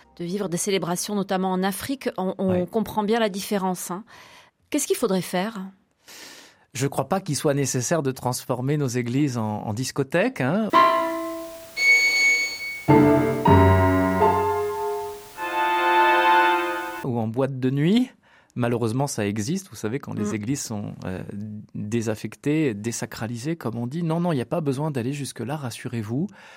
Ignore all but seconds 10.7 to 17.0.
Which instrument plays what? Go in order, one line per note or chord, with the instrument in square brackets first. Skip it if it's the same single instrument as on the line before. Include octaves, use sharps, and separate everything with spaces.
[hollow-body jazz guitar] E4 B5 C6
[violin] C#7
[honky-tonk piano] F#1 C2 A3 D4 A5 C7
F#2 G4 A#5
G#4 F5 A5 C6
[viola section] E4 F4 C5 D#5 F#5 A5